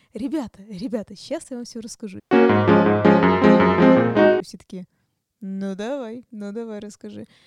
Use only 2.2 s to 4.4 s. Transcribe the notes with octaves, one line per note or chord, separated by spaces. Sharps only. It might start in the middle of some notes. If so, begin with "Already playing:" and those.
A#3 C#4 F#4
G#2
F3 G#3 C#4
G#2
F3 G#3 C#4
F#2
F3 G#3 C4
F#2
F3 G#3 C4
A#2
G#3 D#4 F#4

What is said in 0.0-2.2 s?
«Ребята, ребята, сейчас я вам все расскажу».